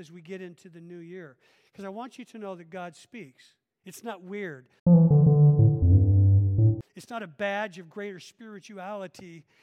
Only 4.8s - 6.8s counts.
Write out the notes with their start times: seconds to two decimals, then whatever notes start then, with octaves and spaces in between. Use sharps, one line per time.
4.86 F3
4.94 E3
5.10 D3
5.26 D3
5.59 A2
5.82 F2
5.92 G2
6.58 A2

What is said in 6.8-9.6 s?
It's not a badge of greater spirituality